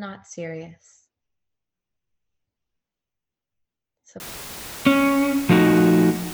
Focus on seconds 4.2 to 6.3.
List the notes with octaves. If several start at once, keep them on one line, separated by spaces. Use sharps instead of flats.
C#4
F3 A3 D#4 F#4